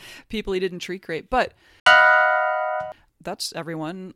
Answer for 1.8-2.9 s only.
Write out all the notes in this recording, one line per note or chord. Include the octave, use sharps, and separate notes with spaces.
D#5 F5 F#5 B5 F6 F#6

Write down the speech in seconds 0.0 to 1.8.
people he didn't treat great. But